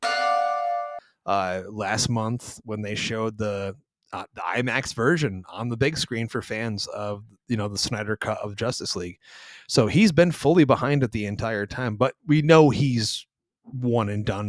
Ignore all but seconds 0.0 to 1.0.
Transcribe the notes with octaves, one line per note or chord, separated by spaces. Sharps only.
D5 F5 F#5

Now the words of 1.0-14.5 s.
uh, last month when they showed the uh, the IMAX version on the big screen for fans of you know the Snyder cut of Justice League. So he's been fully behind it the entire time, but we know he's one and done.